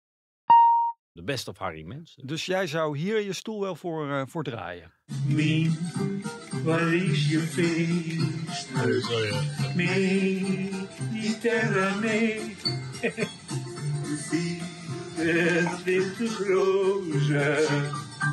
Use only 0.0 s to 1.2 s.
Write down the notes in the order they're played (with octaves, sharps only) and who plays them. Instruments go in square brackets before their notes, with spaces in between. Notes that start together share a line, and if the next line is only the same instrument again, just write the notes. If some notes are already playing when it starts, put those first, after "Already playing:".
[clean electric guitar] A#5